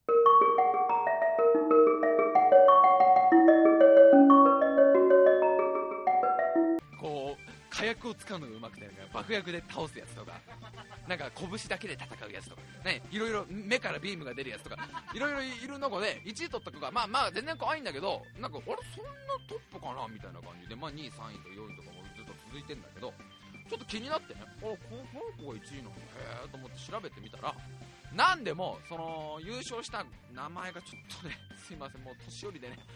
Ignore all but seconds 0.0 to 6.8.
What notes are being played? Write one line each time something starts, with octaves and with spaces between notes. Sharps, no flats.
A#4
C#6
G#4
F#5
G#4
A#5
E5
E5
A#4
D#4
A#4
G#4
E5
G#4
F#5
C#5
C#6
F#5
F#5
F#5
E4
D#5
G#4
C#5
C#5
C#4
C#6
B4
D#5
C#5
F#4
C#5
D#5
A#5
G#4
G#4
G#4
F#5
B4
E5
E4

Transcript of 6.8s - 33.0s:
こう火薬を使うのがうまくてなんか爆薬で倒すやつとか なんか拳だけで戦うやつとかねいろいろ目からビームが出るやつとかいろいろいる中で1位取った子がまあまあ全然可愛いんだけどなんかあれそんな トップかな？みたいな感じで。まあ2位3位と4位とかもずっと続いてんだけど。ちょっと気になってね。あこの 子が1位なのへ えと思って調べてみたらなんでもその優勝した名前がちょっとね すいません。もう年寄りでね